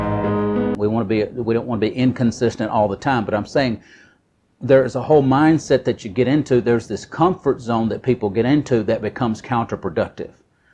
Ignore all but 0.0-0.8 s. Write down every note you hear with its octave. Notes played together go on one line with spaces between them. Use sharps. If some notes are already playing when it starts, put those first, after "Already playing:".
Already playing: A1 G#2
G#3
B3